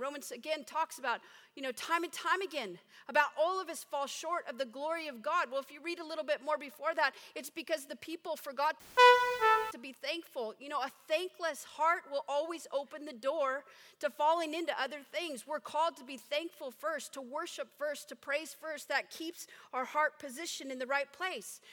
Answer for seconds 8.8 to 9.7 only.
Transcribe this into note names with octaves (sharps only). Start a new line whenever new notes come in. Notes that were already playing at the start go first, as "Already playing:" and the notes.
B4
A4